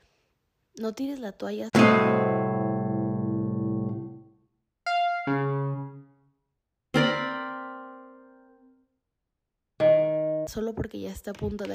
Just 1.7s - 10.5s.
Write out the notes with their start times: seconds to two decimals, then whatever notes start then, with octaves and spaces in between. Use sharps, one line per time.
1.75 C2 A2 C4 F#4 D#5
4.86 F5
5.27 C#3
6.94 C4 A#4 D5 B5
9.80 D#3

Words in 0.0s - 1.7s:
No tires la toalla